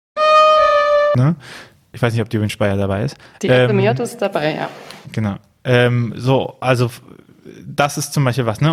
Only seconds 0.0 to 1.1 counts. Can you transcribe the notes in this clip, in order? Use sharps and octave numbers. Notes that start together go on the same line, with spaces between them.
D#5
D5